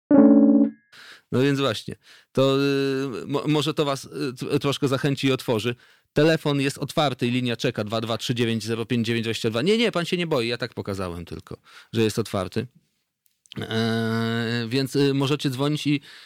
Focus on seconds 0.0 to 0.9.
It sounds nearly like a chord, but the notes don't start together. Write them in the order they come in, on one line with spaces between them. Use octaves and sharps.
D4 C#4 A3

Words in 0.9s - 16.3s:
No więc właśnie, to y, mo, może to was y, troszkę zachęci i otworzy. Telefon jest otwarty i linia czeka 2239059922. Nie, nie, pan się nie boi, ja tak pokazałem tylko, że jest otwarty. E, więc y, możecie dzwonić i